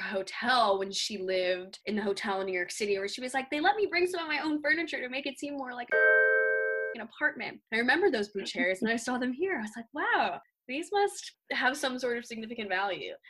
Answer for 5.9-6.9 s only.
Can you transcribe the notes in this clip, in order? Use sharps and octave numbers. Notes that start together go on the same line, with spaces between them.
A4 C5 D#5 G6 C#7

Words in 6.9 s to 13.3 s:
an apartment. I remember those blue chairs and I saw them here. I was like, wow. These must have some sort of significant value.